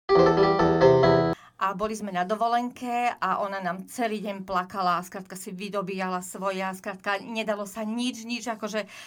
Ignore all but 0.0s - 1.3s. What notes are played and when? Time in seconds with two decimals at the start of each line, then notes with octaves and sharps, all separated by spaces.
0.09 G4
0.15 E2 C5
0.26 A4
0.37 G3
0.43 G4
0.59 E2 A4
0.81 C3 C5
1.03 E2 E4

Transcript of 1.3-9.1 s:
a boli sme na dovolenke a ona nám celý deň plakala a skrátka si vydobíjala svoje a skrátka nedalo sa nič, nič akože